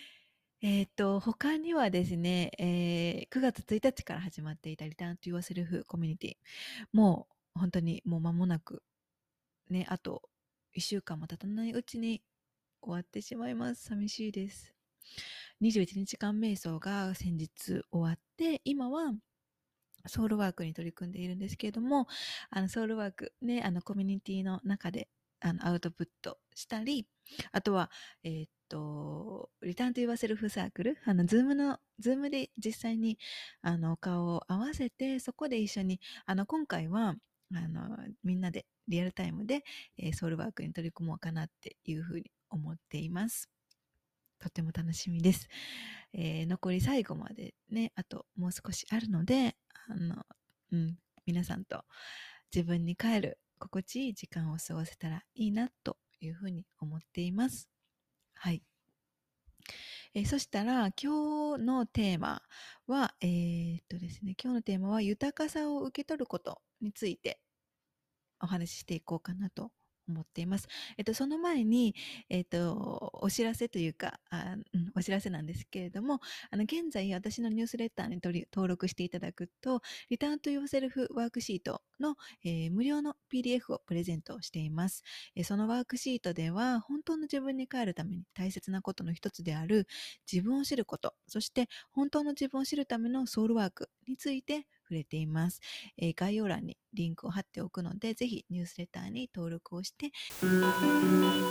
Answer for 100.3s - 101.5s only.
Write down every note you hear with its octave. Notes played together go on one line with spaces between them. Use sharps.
F#3
B4
D4
F#3
B4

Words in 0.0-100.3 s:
えっ、ー、と、他にはですね、えー、9月1日から始まっていたリターン to yourself コミュニティ。もう、本当にもう間もなくね、あと 1週間も経たないうちに 終わってしまいます。寂しいです。21日間瞑想が先日終わって、今は ソウルワークに取り組んでいるんですけれども、あの、ソウルワークね、あの、コミュニティの中で、あの、アウトプットしたり、あとは、えー、っと、リターンと言わせるフサークル、あの、ズームの、ズームで実際に、あの、顔を合わせて、そこで一緒に、あの、今回は、あの、みんなでリアルタイムで、えー、ソウルワークに取り組もうかなっていうふうに思っています。とっても楽しみです。えー、残り最後までね、あともう少しあるので、あの、うん、皆さんと自分に帰る心地いい時間を過ごせたらいいなというふうに思っています。はい。えー、そしたら、今日のテーマは、えー、っとですね、今日のテーマは豊かさを受け取ることについてお話ししていこうかなと思っています。えっと、その前に、えっと、お知らせというか、あうん、お知らせなんですけれども、あの、現在私のニュースレターに登録していただくと、リターンと Yourself ワークシートの、えー、無料の PDF をプレゼントしています、えー、そのワークシートでは、本当の自分に帰るために大切なことの一つである自分を知ること、そして本当の自分を知るためのソウルワークについて触れています。えー、概要欄にリンクを貼っておくので、ぜひニュースレターに登録をして、